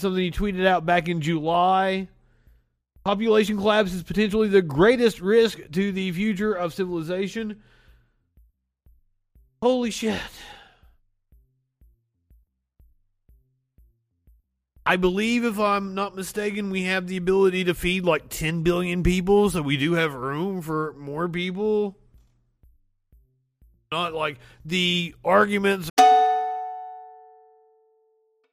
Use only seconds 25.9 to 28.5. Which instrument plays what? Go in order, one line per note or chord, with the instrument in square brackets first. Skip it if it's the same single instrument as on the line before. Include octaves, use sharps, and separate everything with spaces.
[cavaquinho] A4 F#5 D#6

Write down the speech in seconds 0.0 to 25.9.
is something he tweeted out back in July. Population collapse is potentially the greatest risk to the future of civilization. Holy shit. I believe, if I'm not mistaken, we have the ability to feed like 10 billion people, so we do have room for more people. Not like the arguments